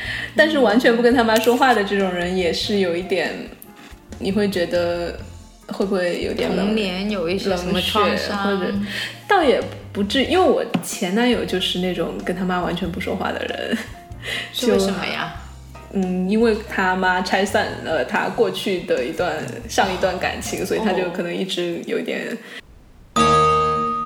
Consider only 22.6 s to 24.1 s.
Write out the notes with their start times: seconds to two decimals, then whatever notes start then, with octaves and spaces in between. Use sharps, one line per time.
23.16 D#2 C#5 D#6